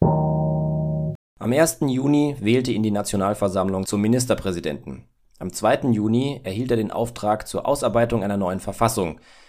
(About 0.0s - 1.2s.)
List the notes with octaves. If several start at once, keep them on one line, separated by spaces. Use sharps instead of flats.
D#2 A2 D#3 F#3